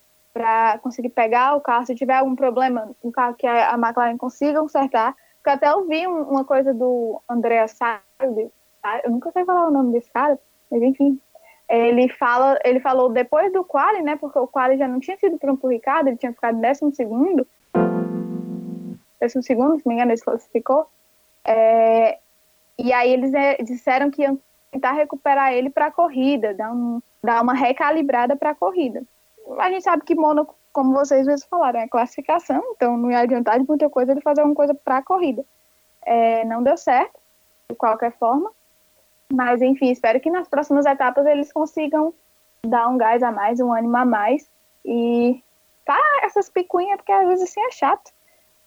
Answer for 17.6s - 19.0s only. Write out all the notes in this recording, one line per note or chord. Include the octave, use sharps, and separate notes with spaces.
F3 G3 A3 B3 F4